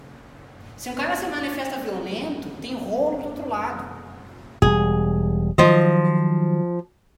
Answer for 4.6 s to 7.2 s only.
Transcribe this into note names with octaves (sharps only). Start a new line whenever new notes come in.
E1 G3 G#4
D#3 F3 F#3 C5 D#5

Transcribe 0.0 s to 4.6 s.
Se um cara se manifesta violento, tem rolo do outro lado.